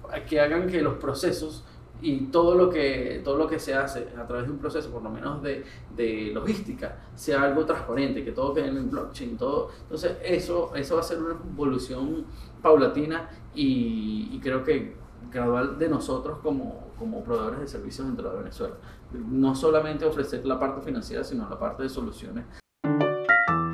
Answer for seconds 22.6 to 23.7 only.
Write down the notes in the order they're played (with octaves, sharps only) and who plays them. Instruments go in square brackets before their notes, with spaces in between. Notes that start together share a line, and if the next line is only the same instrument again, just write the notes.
[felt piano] D3 D#3 D4
F#4 D5
[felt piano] F5 [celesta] F6 A#6 B6
[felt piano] E2 E6 A6 [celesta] D6